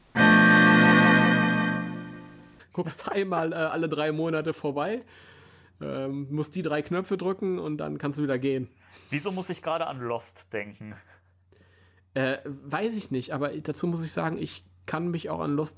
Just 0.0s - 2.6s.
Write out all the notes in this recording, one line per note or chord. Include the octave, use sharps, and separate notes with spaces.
B2 F3 A3 D4 D#5 G6